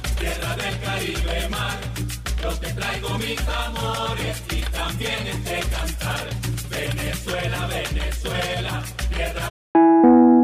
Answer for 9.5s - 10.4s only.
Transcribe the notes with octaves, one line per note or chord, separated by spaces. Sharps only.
E4 G#5
B3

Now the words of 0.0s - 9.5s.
tierra del Caribe mar. Yo te traigo mis amores y también este cantar. Venezuela, Venezuela, tierra